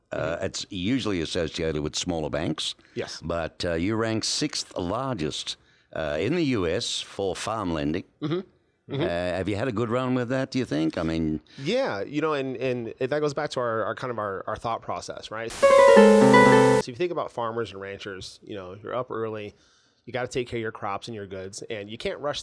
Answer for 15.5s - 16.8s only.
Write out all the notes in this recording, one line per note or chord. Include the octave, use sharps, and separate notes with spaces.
C#5
C5
B4
A#4
G#3 A4
C3
B4
C3
A4